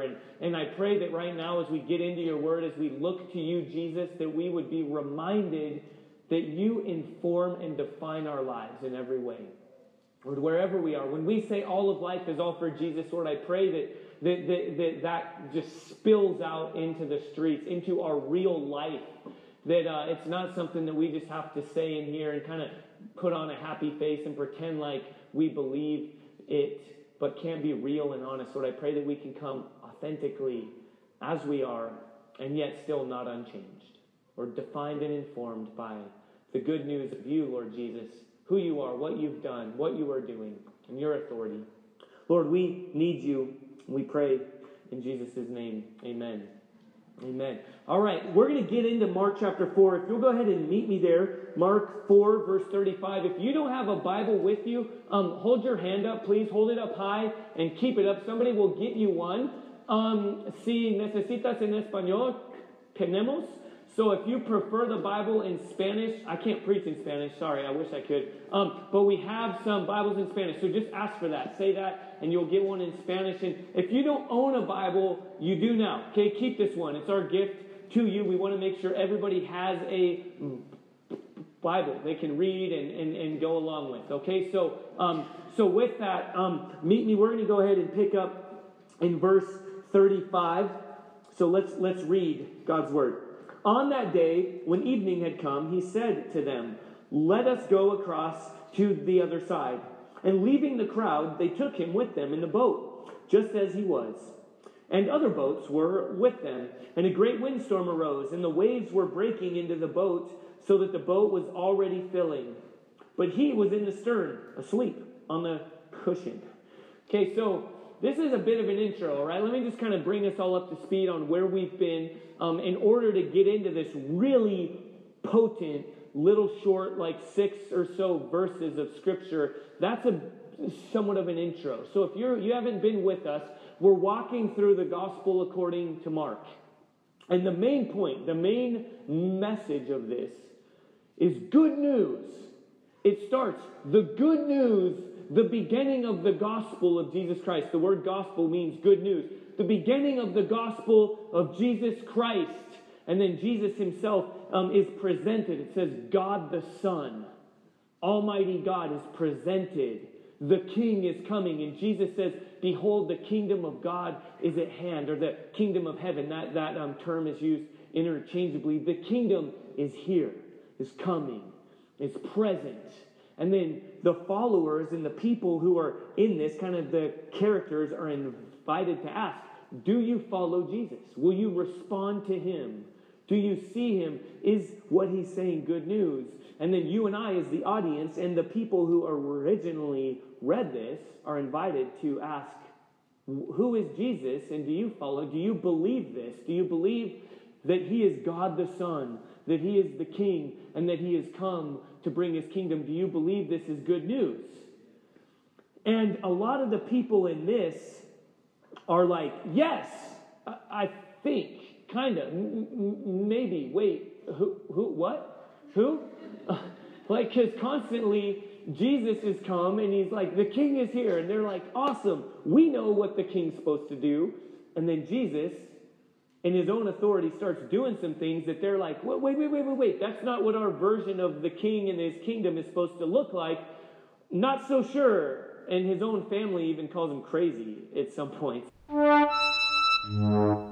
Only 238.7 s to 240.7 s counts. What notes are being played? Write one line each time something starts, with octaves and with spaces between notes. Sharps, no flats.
D4
E6
G#2